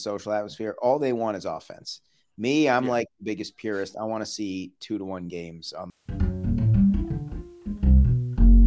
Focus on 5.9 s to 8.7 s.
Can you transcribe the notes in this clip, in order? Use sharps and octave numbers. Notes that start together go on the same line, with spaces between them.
G2
F#2
D#1
A2
G3
E4
D3
F4
G#3
C2
B2
F#1